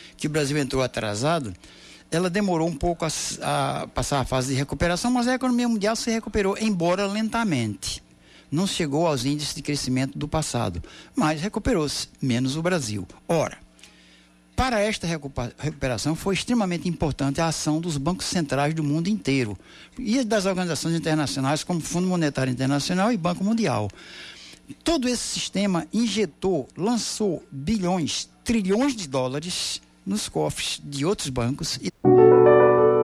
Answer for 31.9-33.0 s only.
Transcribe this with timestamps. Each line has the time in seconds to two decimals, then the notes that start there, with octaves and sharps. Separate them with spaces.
32.04 B2 G3 B3 D4 F#4
32.18 A4
32.32 B4
32.46 D5
32.60 B4
32.78 A4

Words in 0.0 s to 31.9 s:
que o Brasil entrou atrasado, ela demorou um pouco a, a passar a fase de recuperação, mas a economia mundial se recuperou, embora lentamente. Não chegou aos índices de crescimento do passado, mas recuperou-se, menos o Brasil. Ora, para esta recuperação foi extremamente importante a ação dos bancos centrais do mundo inteiro e das organizações internacionais como Fundo Monetário Internacional e Banco Mundial. Todo esse sistema injetou, lançou bilhões, trilhões de dólares nos cofres de outros bancos e